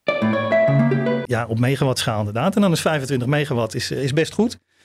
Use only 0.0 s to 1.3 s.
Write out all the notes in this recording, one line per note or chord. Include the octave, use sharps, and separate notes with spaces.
D5
A2
C#5
E5
C#3
A#3
G4
B4